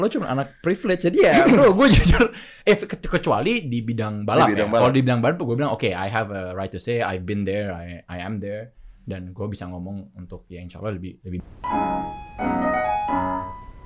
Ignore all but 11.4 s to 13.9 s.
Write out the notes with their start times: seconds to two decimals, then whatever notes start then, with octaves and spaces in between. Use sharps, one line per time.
11.64 B5
11.70 C#2 C#3 F#3 D#4 G#5
12.39 C#2 C#3 F#3 B3 D#4 F#5
12.62 D#5
12.74 F#5
12.84 G#5
13.08 F#2 F#3 C#4 B5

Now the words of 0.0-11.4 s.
Lo cuma anak privilege. Jadi ya bro, gue jujur. Eh ke- kecuali di bidang balap Di bidang ya. balap. Kalau di bidang balap, gue bilang oke, I have a right to say I've been there, I, I am there, dan gue bisa ngomong untuk ya insya Allah lebih lebih